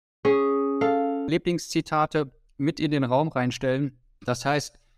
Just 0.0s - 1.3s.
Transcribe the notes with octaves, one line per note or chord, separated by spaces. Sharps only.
C#4 G#4
A4 F5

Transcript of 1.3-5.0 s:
Lieblingszitate mit in den Raum reinstellen. Das heißt,